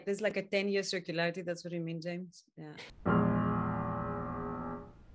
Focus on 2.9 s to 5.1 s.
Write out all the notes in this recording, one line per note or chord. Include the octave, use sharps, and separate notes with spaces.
A#1 E2 G#3 F6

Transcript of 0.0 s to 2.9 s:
There's like a 10 year circularity that's what you mean james. Yeah.